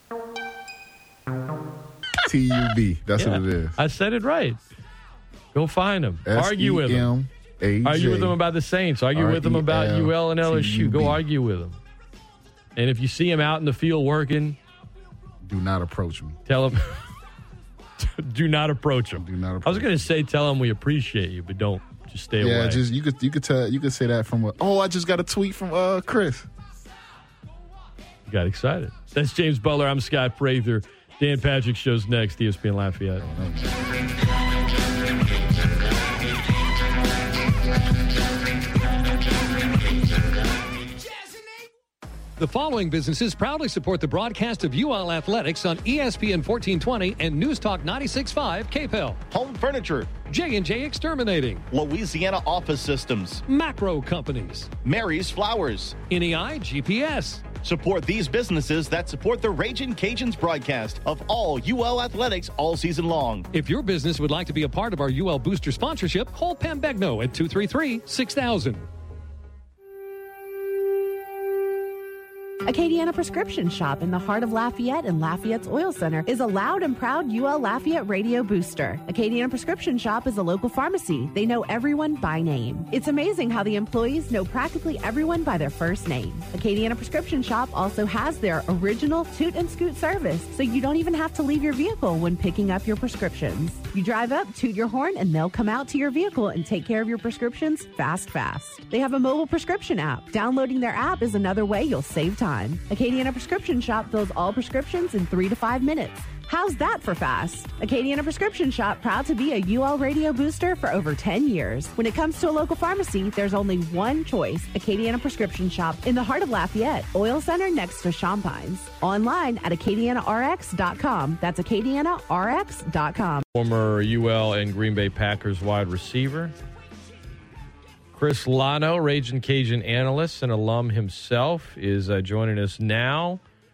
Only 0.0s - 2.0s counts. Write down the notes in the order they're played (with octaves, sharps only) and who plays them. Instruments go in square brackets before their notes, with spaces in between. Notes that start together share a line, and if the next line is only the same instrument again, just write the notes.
[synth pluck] A#3
G5
D#7
C3
D#3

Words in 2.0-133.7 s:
T U B. That's Yeah, what it is. I said it right. Go find him. Argue with him. S-E-M-A-J. Argue with him about the Saints. Argue with him about UL and LSU. Go argue with him. And if you see him out in the field working, Do not approach me. tell him. do not approach him. Do not I was going to say, tell him we appreciate you, but don't. Just stay yeah, away. just you could you could tell you could say that from a, oh I just got a tweet from uh Chris. Got excited. That's James Butler. I'm Scott Prather. Dan Patrick shows next. ESPN Lafayette. Oh, The following businesses proudly support the broadcast of UL Athletics on ESPN 1420 and News Talk 96.5 KPEL. Home Furniture. J&J Exterminating. Louisiana Office Systems. Macro Companies. Mary's Flowers. NEI GPS. Support these businesses that support the Raging Cajuns broadcast of all UL athletics all season long. If your business would like to be a part of our UL Booster sponsorship, call Pam Begno at 233-6000. Acadiana Prescription Shop in the heart of Lafayette and Lafayette's Oil Center is a loud and proud UL Lafayette radio booster. Acadiana Prescription Shop is a local pharmacy. They know everyone by name. It's amazing how the employees know practically everyone by their first name. Acadiana Prescription Shop also has their original toot and scoot service, so you don't even have to leave your vehicle when picking up your prescriptions. You drive up, toot your horn, and they'll come out to your vehicle and take care of your prescriptions fast, fast. They have a mobile prescription app. Downloading their app is another way you'll save time. Acadiana Prescription Shop fills all prescriptions in three to five minutes. How's that for fast? Acadiana Prescription Shop, proud to be a UL radio booster for over 10 years. When it comes to a local pharmacy, there's only one choice Acadiana Prescription Shop in the heart of Lafayette, Oil Center next to Champines. Online at acadianarx.com. That's acadianarx.com. Former UL and Green Bay Packers wide receiver. Chris Lanaux, Raging Cajun analyst and alum himself, is uh, joining us now.